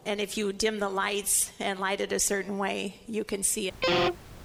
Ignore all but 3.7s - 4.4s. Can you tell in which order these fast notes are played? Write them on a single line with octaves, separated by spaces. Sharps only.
C5 F4 F#4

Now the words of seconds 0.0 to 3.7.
And if you dim the lights and light it a certain way, you can see